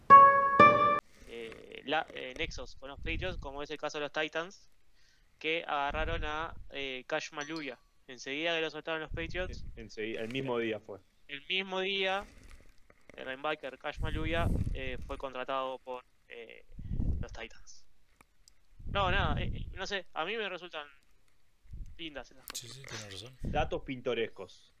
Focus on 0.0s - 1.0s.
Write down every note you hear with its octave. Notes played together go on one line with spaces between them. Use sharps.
C#5
D5